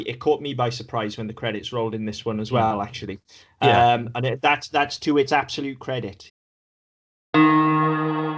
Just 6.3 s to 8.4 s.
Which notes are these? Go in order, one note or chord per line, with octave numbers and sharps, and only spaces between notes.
D#3